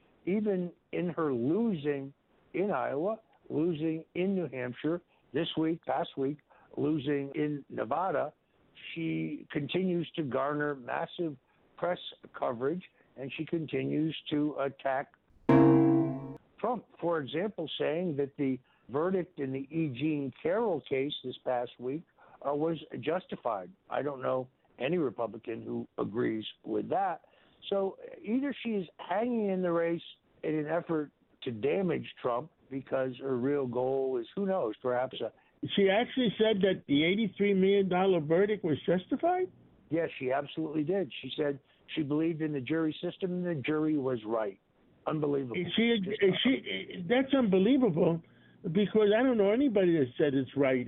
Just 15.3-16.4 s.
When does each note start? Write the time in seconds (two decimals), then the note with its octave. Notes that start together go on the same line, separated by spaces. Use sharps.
15.49 C#3 C4 E4 A#4